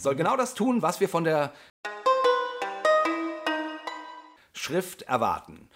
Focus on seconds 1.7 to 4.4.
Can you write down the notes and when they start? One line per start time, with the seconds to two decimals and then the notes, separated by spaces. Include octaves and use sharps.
1.85 G#3
2.06 C5
2.24 B4
2.62 G3
2.85 D#5
3.05 E4
3.46 D#4
3.87 B5